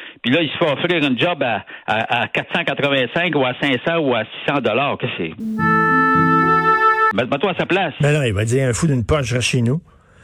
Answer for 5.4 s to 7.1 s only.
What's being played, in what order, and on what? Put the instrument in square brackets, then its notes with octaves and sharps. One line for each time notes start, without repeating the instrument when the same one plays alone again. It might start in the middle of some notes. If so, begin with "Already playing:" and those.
Already playing: [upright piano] A3
[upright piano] E3 [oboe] A4
[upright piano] C4
E3
F#4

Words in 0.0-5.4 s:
Puis là, il se fait offrir un job à, à, 485 ou à 500 ou à 600 dollars. Qu'est-ce que c'est?